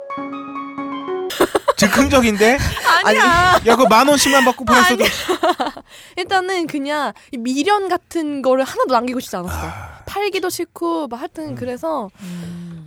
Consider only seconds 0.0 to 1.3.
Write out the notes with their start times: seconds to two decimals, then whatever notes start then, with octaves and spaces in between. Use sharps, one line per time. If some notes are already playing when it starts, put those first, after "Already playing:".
Already playing: C#5
0.10 C#6
0.18 C#4
0.33 D#6
0.48 C#4
0.55 C#6
0.78 C#4 C#6
0.92 C6
1.01 C#6
1.08 F#4